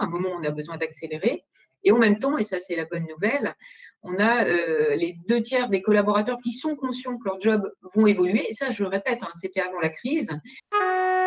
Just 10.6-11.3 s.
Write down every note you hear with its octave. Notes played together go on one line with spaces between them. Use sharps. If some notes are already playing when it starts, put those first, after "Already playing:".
G#4
F#4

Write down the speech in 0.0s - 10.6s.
À un moment, on a besoin d'accélérer. Et en même temps, et ça c'est la bonne nouvelle, on a euh, les deux tiers des collaborateurs qui sont conscients que leurs jobs vont évoluer. Et ça, je le répète, hein, c'était avant la crise.